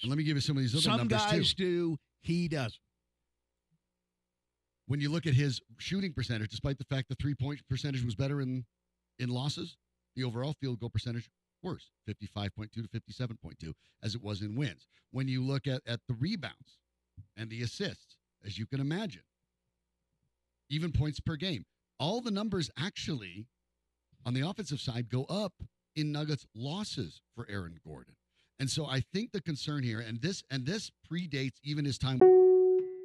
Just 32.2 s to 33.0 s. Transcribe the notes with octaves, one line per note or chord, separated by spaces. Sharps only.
F#4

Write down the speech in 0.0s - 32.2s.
and let me give you some of these other Some guys too. do. He doesn't. When you look at his shooting percentage, despite the fact the three point percentage was better in in losses, the overall field goal percentage worse, 55.2 to 57.2 as it was in wins. When you look at at the rebounds and the assists, as you can imagine, even points per game, all the numbers actually on the offensive side go up in Nuggets losses for Aaron Gordon. And so I think the concern here, and this and this predates even his time